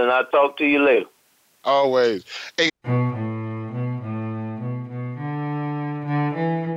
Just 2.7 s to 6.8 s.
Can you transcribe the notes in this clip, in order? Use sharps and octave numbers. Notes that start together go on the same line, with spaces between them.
B2
A2
B2
A2
B2
B2
D3
D3
E3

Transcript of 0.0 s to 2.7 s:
and I'll talk to you later. Always. Hey